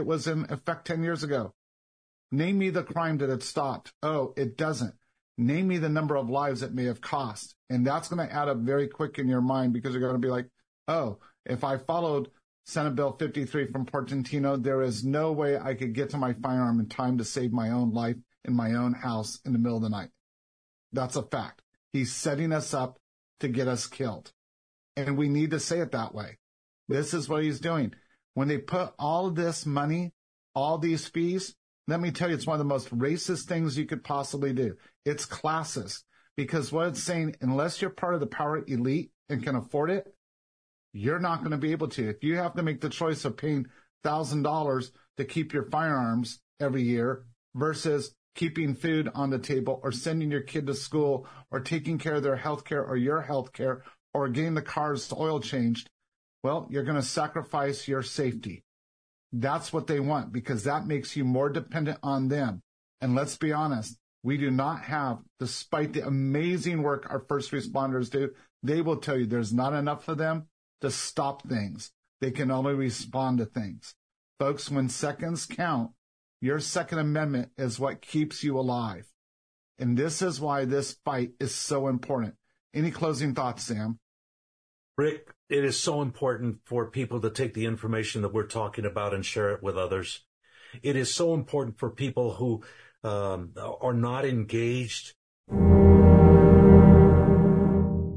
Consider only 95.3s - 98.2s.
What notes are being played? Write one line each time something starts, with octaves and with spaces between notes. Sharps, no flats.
F1 E2 D#3 G3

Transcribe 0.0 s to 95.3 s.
It was in effect 10 years ago. Name me the crime that it stopped. Oh, it doesn't. Name me the number of lives it may have cost. And that's going to add up very quick in your mind because you're going to be like, oh, if I followed Senate Bill 53 from Portantino, there is no way I could get to my firearm in time to save my own life in my own house in the middle of the night. That's a fact. He's setting us up to get us killed. And we need to say it that way. This is what he's doing. When they put all this money, all these fees, let me tell you, it's one of the most racist things you could possibly do. It's classist because what it's saying, unless you're part of the power elite and can afford it, you're not going to be able to. If you have to make the choice of paying thousand dollars to keep your firearms every year versus keeping food on the table or sending your kid to school or taking care of their health care or your health care or getting the car's oil changed, well, you're going to sacrifice your safety. That's what they want because that makes you more dependent on them. And let's be honest, we do not have, despite the amazing work our first responders do, they will tell you there's not enough for them to stop things. They can only respond to things. Folks, when seconds count, your Second Amendment is what keeps you alive. And this is why this fight is so important. Any closing thoughts, Sam? Rick, it is so important for people to take the information that we're talking about and share it with others. It is so important for people who um, are not engaged